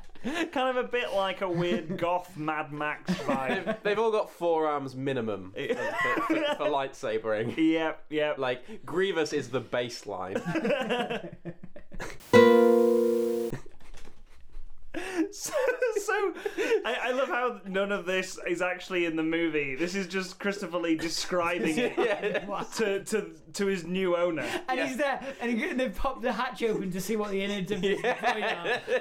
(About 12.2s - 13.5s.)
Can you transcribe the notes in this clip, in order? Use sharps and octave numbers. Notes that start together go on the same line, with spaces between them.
A#3 F4 B4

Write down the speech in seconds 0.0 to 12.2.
kind of a bit like a weird goth Mad Max vibe. They've all got forearms minimum for, for, for, for lightsabering. Yep, yep. Like Grievous is the baseline.